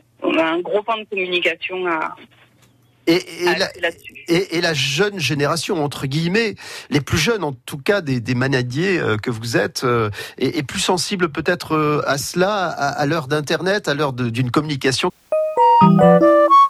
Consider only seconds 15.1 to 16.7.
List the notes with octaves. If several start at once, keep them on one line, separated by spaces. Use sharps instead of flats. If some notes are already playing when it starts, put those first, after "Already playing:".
D#5
B4 A#5
E3 G3 D#6
F3 B4 D5 F#5
E4 D5
C#6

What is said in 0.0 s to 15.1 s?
on a un gros pan de communication à, et, et la, axer là-dessus. et- et la jeune génération, entre guillemets, les plus jeunes en tout cas des, des manadiers euh, que vous êtes, euh, est, est plus sensible peut-être euh, à cela, à, à l'heure d'Internet, à l'heure d'une communication